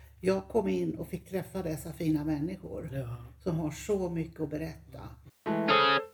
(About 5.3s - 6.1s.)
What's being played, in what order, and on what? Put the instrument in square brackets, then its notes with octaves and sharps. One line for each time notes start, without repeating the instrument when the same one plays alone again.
[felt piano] E3 G#3 A3
[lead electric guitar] C#4 G#4 [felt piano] A4 C5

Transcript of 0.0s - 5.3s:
jag kom in och fick träffa dessa fina människor Ja. som har så mycket att berätta.